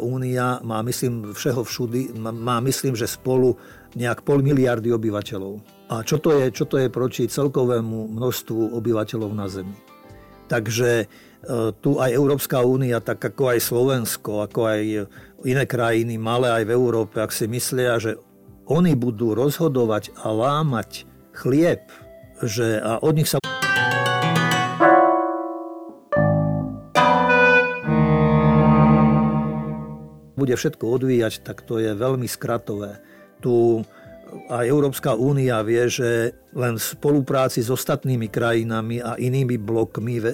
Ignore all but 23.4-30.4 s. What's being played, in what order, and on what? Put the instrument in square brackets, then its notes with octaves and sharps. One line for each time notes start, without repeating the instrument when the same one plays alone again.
[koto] C4
G4
B2
C#5
F#5
E3
B3
F#4
[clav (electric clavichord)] E4 F4 C#5 D5 E5 F#5
G#1 D5
[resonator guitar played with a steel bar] F2 B3 D5
[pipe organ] B4
[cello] D2 D#3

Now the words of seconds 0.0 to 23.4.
únia má, myslím, všeho všudy, má, myslím, že spolu nejak pol miliardy obyvateľov. A čo to je, čo to je proti celkovému množstvu obyvateľov na Zemi? Takže e, tu aj Európska únia, tak ako aj Slovensko, ako aj iné krajiny, malé aj v Európe, ak si myslia, že oni budú rozhodovať a lámať chlieb, že a od nich sa